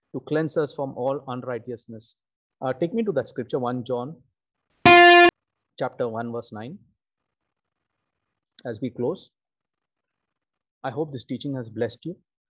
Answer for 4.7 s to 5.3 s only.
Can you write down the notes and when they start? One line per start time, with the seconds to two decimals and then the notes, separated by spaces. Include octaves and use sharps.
4.86 F4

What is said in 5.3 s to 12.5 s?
chapter 1, verse 9, as we close. I hope this teaching has blessed you